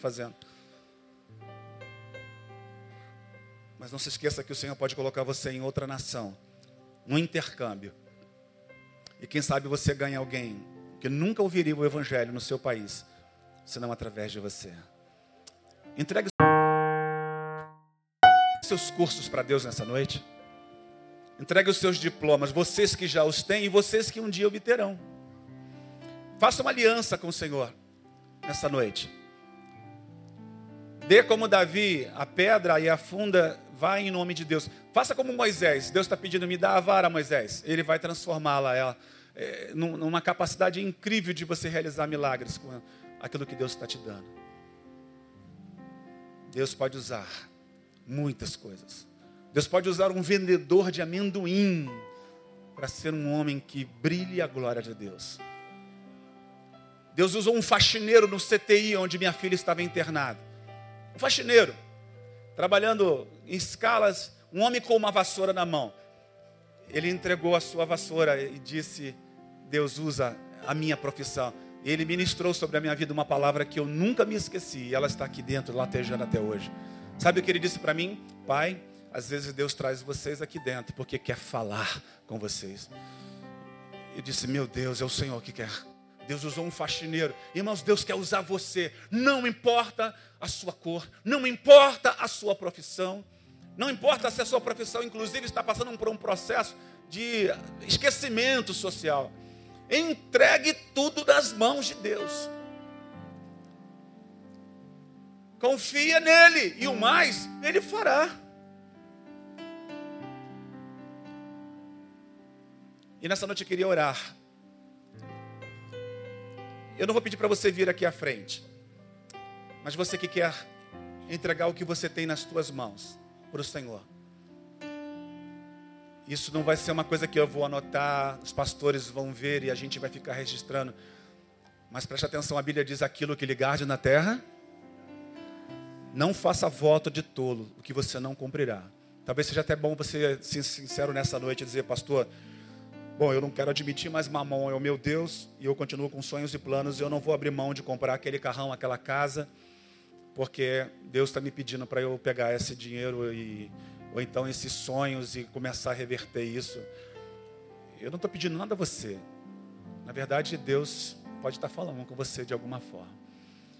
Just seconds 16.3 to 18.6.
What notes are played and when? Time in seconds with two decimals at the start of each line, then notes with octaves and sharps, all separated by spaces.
16.40 D#3
18.23 F#5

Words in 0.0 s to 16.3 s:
fazendo. Mas não se esqueça que o Senhor pode colocar você em outra nação, um intercâmbio. E quem sabe você ganha alguém que nunca ouviria o Evangelho no seu país, senão através de você. Entregue